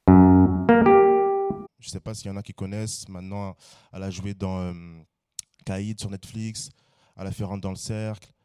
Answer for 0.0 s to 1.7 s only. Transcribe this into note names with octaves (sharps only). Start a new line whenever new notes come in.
F#2
A#3
G4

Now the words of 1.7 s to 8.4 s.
Je ne sais pas s'il y en a qui connaissent. Maintenant, elle a joué dans euh, Caïd sur Netflix. Elle a fait Rendre dans le cercle.